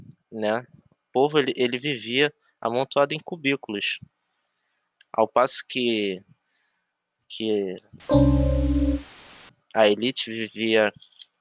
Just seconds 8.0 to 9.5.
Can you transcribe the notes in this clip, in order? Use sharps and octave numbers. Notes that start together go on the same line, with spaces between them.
C2 C#4 D4 C5